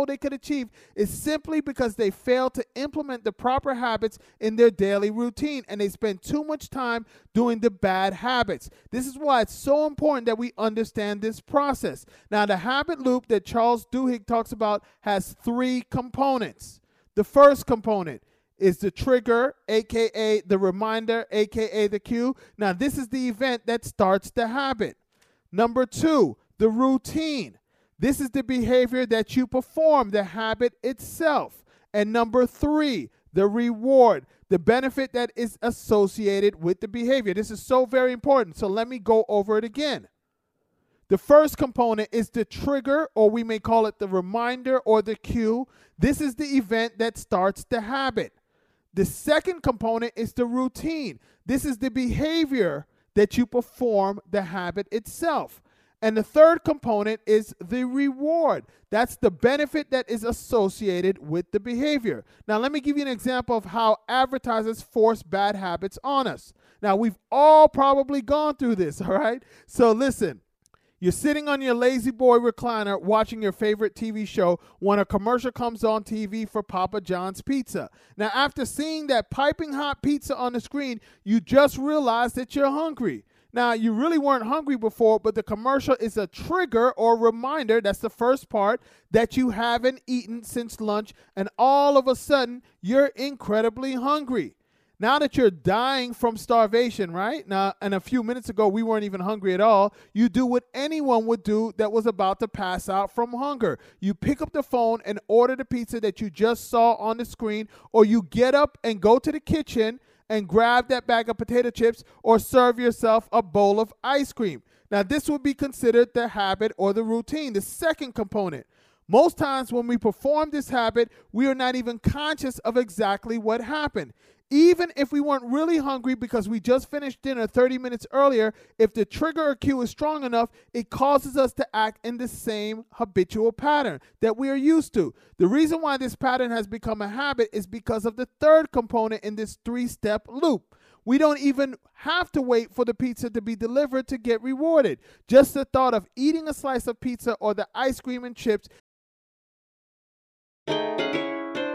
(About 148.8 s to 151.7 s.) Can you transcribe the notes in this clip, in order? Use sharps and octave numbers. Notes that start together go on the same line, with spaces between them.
A3 D#4 G#4 G5
C#4 G#4 F5 F#5
E4 C#5
D4 C5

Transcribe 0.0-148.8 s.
they could achieve is simply because they fail to implement the proper habits in their daily routine and they spend too much time doing the bad habits. This is why it's so important that we understand this process. Now, the habit loop that Charles Duhigg talks about has three components. The first component is the trigger, aka the reminder, aka the cue. Now, this is the event that starts the habit. Number two, the routine. This is the behavior that you perform, the habit itself. And number three, the reward, the benefit that is associated with the behavior. This is so very important. So let me go over it again. The first component is the trigger, or we may call it the reminder or the cue. This is the event that starts the habit. The second component is the routine. This is the behavior that you perform the habit itself. And the third component is the reward. That's the benefit that is associated with the behavior. Now, let me give you an example of how advertisers force bad habits on us. Now, we've all probably gone through this, all right? So, listen you're sitting on your La-Z-Boy recliner watching your favorite TV show when a commercial comes on TV for Papa John's Pizza. Now, after seeing that piping hot pizza on the screen, you just realize that you're hungry. Now, you really weren't hungry before, but the commercial is a trigger or reminder that's the first part that you haven't eaten since lunch, and all of a sudden, you're incredibly hungry now that you're dying from starvation, right? Now, and a few minutes ago, we weren't even hungry at all. You do what anyone would do that was about to pass out from hunger. You pick up the phone and order the pizza that you just saw on the screen, or you get up and go to the kitchen and grab that bag of potato chips or serve yourself a bowl of ice cream. Now, this would be considered the habit or the routine, the second component. Most times, when we perform this habit, we are not even conscious of exactly what happened even if we weren't really hungry because we just finished dinner 30 minutes earlier, if the trigger or cue is strong enough, it causes us to act in the same habitual pattern that we are used to. The reason why this pattern has become a habit is because of the third component in this three step loop. We don't even have to wait for the pizza to be delivered to get rewarded. Just the thought of eating a slice of pizza or the ice cream and chips